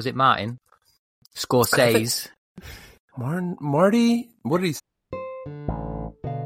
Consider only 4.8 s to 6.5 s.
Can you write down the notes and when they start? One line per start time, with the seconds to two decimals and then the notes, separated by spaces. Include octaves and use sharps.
5.13 C5
5.46 D3
5.68 A1
6.24 B2 D3 F5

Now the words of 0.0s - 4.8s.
Was it Martin? Scorsese. Martin, Marty, what did he?